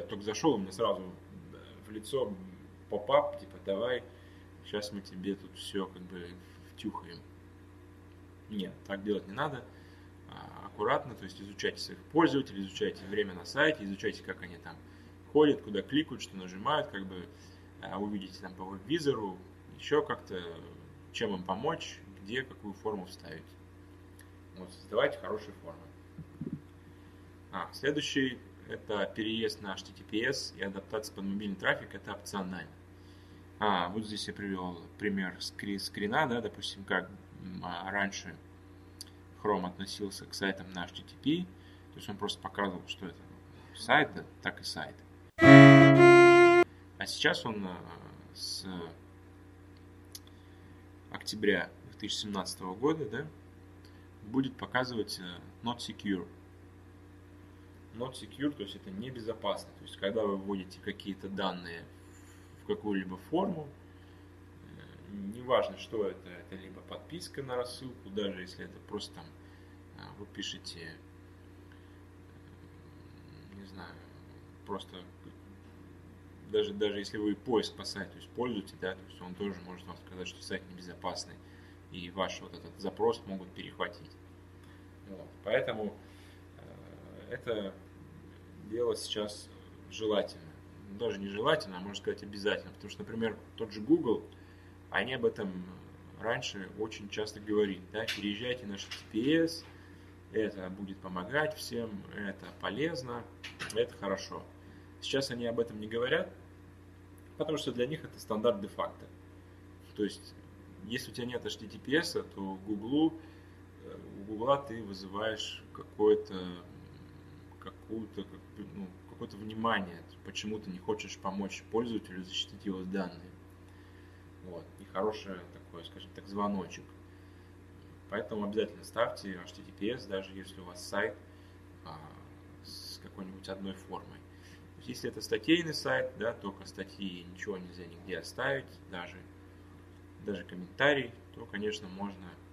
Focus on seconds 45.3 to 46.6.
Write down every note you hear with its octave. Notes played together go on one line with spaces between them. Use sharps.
C#3 E4
F4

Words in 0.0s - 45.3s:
только зашел, у меня сразу в лицо поп-ап, типа, давай, сейчас мы тебе тут все как бы втюхаем. Нет, так делать не надо. А, аккуратно, то есть изучайте своих пользователей, изучайте время на сайте, изучайте, как они там ходят, куда кликают, что нажимают, как бы увидите там по веб-визору, еще как-то, чем им помочь, где, какую форму вставить. Вот, создавайте хорошие формы. А, следующий это переезд на HTTPS и адаптация под мобильный трафик, это опционально. А, вот здесь я привел пример скри скрина, да, допустим, как а, раньше Chrome относился к сайтам на HTTP, то есть он просто показывал, что это сайт, так и сайт.